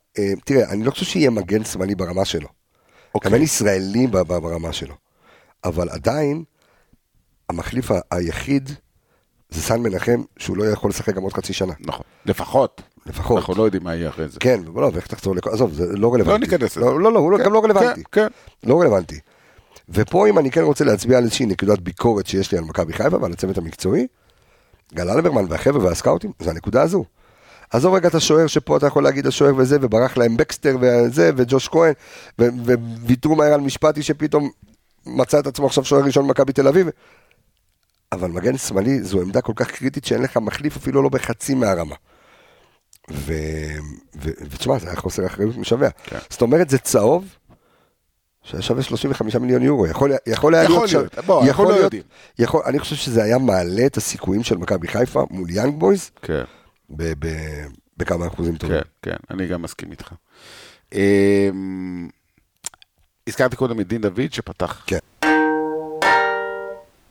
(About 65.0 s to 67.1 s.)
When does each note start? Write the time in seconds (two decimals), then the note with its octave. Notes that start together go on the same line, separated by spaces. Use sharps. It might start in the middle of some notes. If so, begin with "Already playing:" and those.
65.23 D#3
66.02 G3 A#4